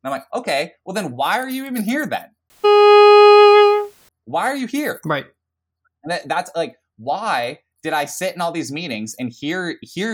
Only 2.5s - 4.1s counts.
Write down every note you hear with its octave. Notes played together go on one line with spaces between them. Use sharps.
G#4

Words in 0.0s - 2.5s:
And I'm like, okay, well then why are you even here then?